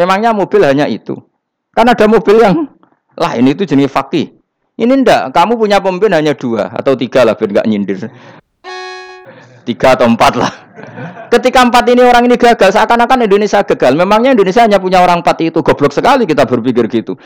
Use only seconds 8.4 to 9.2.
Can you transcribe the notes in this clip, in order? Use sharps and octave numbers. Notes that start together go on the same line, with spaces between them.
F#4 G#5